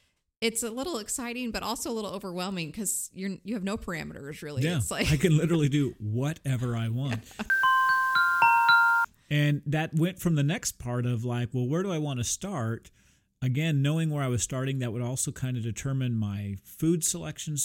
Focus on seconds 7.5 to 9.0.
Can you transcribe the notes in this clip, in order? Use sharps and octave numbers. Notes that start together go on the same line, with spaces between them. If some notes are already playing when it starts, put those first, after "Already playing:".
Already playing: G6
C6
G6
F6
A#5
F6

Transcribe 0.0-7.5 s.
It's a little exciting, but also a little overwhelming because you're you have no parameters really. Yeah, It's like I can literally do whatever I want.